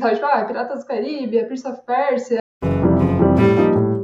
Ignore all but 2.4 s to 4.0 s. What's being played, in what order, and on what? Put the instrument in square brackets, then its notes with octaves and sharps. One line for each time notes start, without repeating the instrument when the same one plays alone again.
[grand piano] F#1 [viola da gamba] E3
[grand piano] F2 C3 E3 G3
[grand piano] F#1 [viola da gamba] F3
[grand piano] F2 C3 E3 G3
[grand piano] A2 [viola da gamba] G3
[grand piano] F3 A#3 D#4
A2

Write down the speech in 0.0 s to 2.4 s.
sabe? Tipo, ah, Piratas do Caribe, é Prince of Persia,